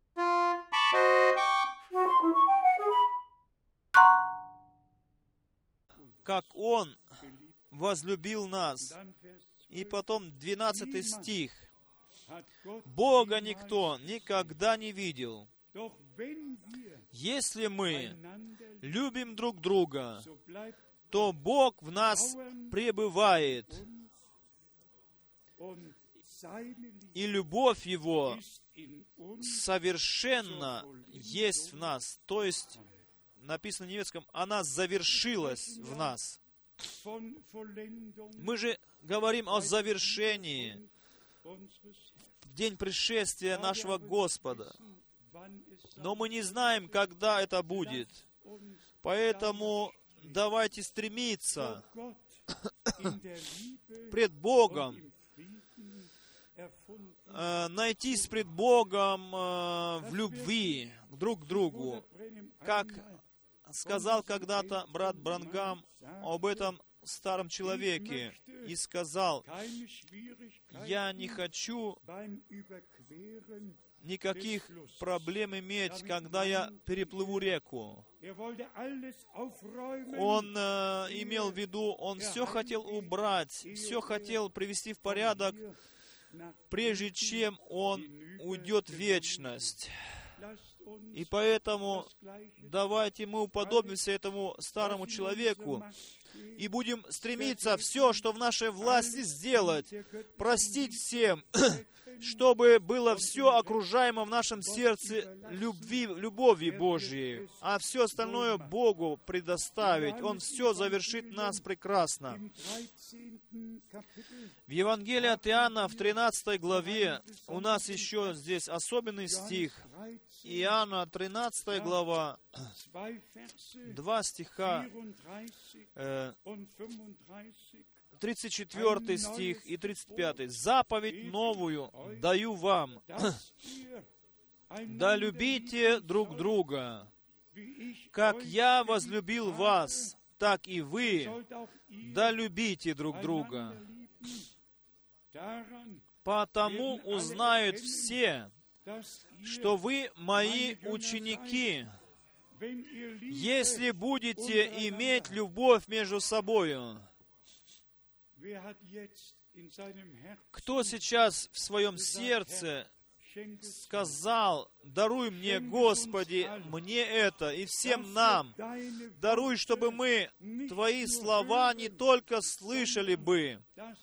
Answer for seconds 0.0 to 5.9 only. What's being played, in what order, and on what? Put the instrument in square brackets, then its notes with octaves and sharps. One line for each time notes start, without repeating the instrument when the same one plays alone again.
[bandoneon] F4
A5 B5 C#6 D6
F#4 C5 D#5
G5 C#6 D6
[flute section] F#4
C6
E4
C#6
G5
F#5
G#4
B5
[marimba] F#5 A#5 C6 C#6 F#6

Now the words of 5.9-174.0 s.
как Он возлюбил нас. И потом 12 стих. Бога никто никогда не видел. Если мы любим друг друга, то Бог в нас пребывает, и любовь Его совершенно есть в нас. То есть, написано на немецком, она завершилась в нас. Мы же говорим о завершении в день пришествия нашего Господа. Но мы не знаем, когда это будет. Поэтому давайте стремиться пред Богом, э, найтись пред Богом э, в любви друг к другу. Как сказал когда-то брат Брангам об этом старом человеке и сказал, я не хочу никаких проблем иметь, когда я переплыву реку. Он э, имел в виду, он все хотел убрать, все хотел привести в порядок, прежде чем он уйдет в вечность. И поэтому давайте мы уподобимся этому старому человеку и будем стремиться все, что в нашей власти сделать, простить всем, чтобы было все окружаемо в нашем сердце любви, любови Божьей, а все остальное Богу предоставить. Он все завершит нас прекрасно. В Евангелии от Иоанна в 13 главе у нас еще здесь особенный стих. Иоанна 13 глава, два стиха, 34 э, стих и 35. «Заповедь новую даю вам, да любите друг друга, как я возлюбил вас, так и вы, да любите друг друга. Потому узнают все, что вы мои ученики, если будете иметь любовь между собою. Кто сейчас в своем сердце сказал, даруй мне, Господи, мне это и всем нам. Даруй, чтобы мы Твои слова не только слышали бы,